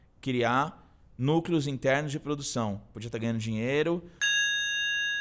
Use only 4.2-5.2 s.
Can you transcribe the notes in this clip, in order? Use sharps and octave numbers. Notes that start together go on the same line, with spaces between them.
G#6 F7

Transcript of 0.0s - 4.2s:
criar núcleos internos de produção. Podia estar ganhando dinheiro,